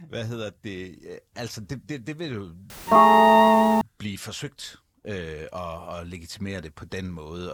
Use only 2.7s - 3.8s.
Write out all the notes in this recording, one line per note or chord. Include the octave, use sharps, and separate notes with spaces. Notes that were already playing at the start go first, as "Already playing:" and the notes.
A3 G#4 A#5